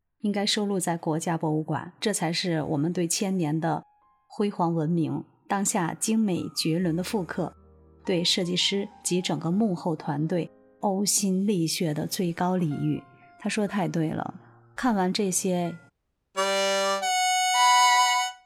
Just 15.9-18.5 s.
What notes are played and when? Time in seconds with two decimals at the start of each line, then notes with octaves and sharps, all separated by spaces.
16.37 G3 D5
17.03 F#5
17.56 B5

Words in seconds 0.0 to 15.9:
应该收录在国家博物馆，这才是我们对千年的辉煌文明当下精美绝伦的复刻，对设计师及整个幕后团队呕心沥血的最高礼遇。”他说的太对了。看完这些